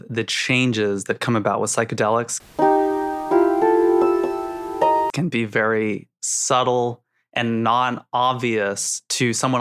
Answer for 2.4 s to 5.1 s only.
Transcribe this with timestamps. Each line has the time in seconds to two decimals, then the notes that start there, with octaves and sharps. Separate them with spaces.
2.59 D#4 G4
3.31 E4 F4 G4
3.62 A4
4.01 E6
4.23 E6
4.81 D#5 A#5